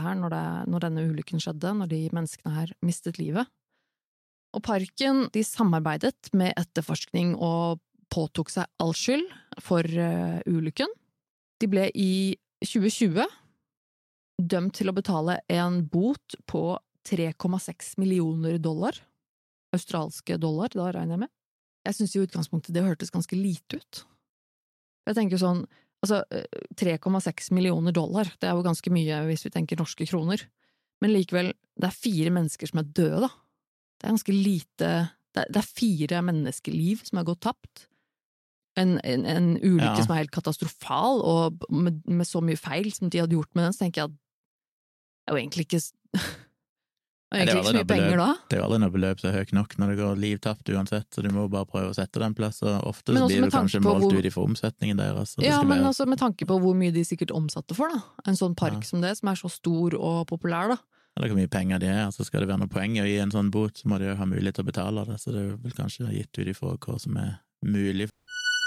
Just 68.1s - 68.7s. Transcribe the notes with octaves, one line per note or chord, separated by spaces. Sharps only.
F#6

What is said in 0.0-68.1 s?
det her når, det, når denne ulykken skjedde, når de menneskene her mistet livet. Og parken de samarbeidet med etterforskning og påtok seg all skyld for uh, ulykken. De ble i 2020 dømt til å betale en bot på 3,6 millioner dollar. Australske dollar, da regner jeg med. Jeg syns i utgangspunktet det hørtes ganske lite ut. Jeg tenker sånn, altså 3,6 millioner dollar, det er jo ganske mye hvis vi tenker norske kroner, men likevel, det er fire mennesker som er døde, da. Det er ganske lite Det er, er fire menneskeliv som har gått tapt. En, en, en ulykke ja. som er helt katastrofal, og med, med, så mye feil som de hadde gjort med den, så tenker jeg at det er jo egentlig ikke det er så mye penger da. Det er jo aldri noe beløp som er høyt nok når det går liv tapt uansett, så du må bare prøve å sette den plass, og ofte så blir du kanskje målt hvor... ut ifra omsetningen deres. Ja, men være... altså med tanke på hvor mye de sikkert omsatte for, da. En sånn park ja. som det, som er så stor og populær, da. Eller hvor mye penger de er, altså skal det være noe poeng å gi en sånn bot, så må de jo ha mulighet til å betale det, så det er vel kanskje gitt ut ifra hva som er mulig